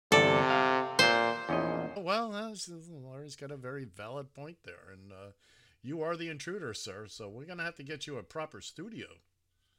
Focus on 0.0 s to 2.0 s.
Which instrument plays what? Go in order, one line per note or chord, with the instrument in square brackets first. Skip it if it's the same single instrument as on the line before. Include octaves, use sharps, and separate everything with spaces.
[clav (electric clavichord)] G1 E2 D5 [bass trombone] C3 [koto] A4
[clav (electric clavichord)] F5
[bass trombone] A#2 [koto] C5
[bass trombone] A#1 [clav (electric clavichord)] E2 C#4 D#5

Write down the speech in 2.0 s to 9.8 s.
Well, Laura's got a very valid point there, and uh, you are the intruder, sir. So we're gonna have to get you a proper studio.